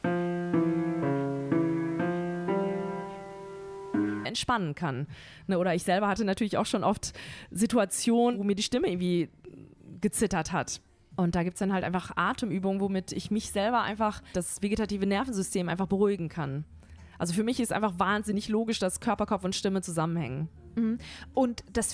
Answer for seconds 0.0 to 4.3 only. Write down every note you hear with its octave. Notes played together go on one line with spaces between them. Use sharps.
F3
E3
C#3
E3
F3
G3
G#2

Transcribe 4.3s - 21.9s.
entspannen kann. Ne, oder ich selber hatte natürlich auch schon oft Situationen, wo mir die Stimme irgendwie gezittert hat. Und da gibt es dann halt einfach Atemübungen, womit ich mich selber einfach, das vegetative Nervensystem einfach beruhigen kann. Also für mich ist einfach wahnsinnig logisch, dass Körper, Kopf und Stimme zusammenhängen. Mhm. Und das